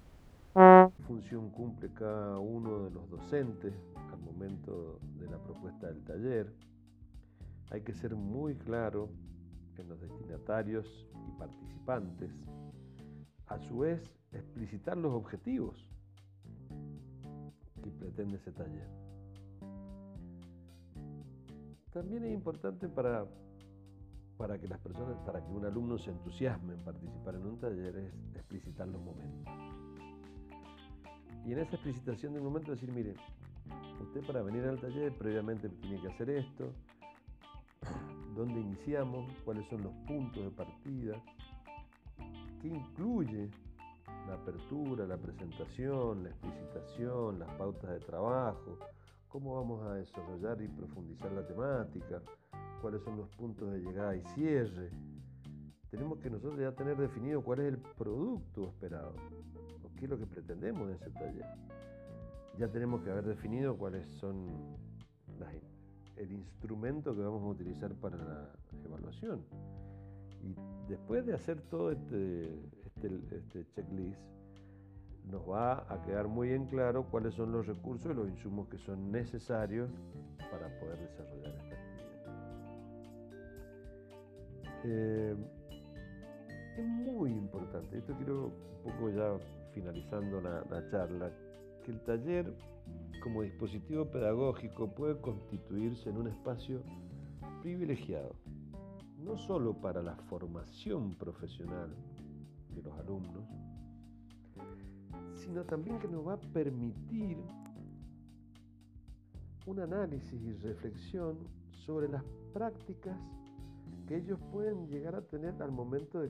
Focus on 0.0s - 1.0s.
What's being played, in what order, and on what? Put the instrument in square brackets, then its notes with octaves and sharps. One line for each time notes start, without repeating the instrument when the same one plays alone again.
[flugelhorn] F#3